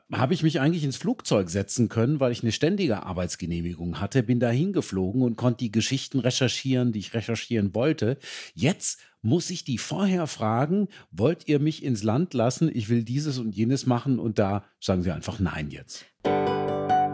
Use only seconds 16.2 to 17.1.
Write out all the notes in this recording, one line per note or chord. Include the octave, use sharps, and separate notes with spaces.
G2 D3 G3 B3 D4
B4
D5
F#5